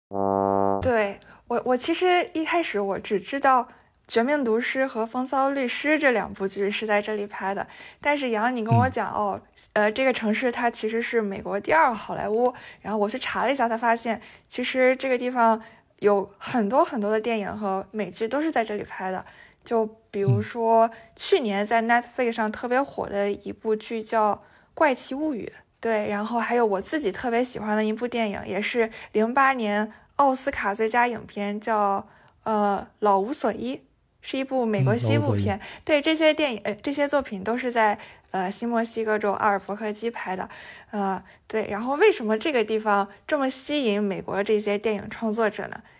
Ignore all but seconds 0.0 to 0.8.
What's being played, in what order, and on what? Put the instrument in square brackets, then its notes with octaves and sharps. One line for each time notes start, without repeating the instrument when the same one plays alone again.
[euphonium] G2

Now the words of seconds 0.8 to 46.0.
对我，我其实一开始我只知道。《绝命毒师》和《风骚律师》这两部剧是在这里拍的，但是杨，你跟我讲哦，呃，这个城市它其实是美国第二个好莱坞。然后我去查了一下，才发现其实这个地方有很多很多的电影和美剧都是在这里拍的。就比如说去年在 Netflix 上特别火的一部剧叫《怪奇物语》，对，然后还有我自己特别喜欢的一部电影，也是零八年奥斯卡最佳影片，叫呃《老无所依》。是一部美国西部片，对这些电影，呃，这些作品都是在呃新墨西哥州阿尔伯克基拍的，呃，对。然后为什么这个地方这么吸引美国的这些电影创作者呢？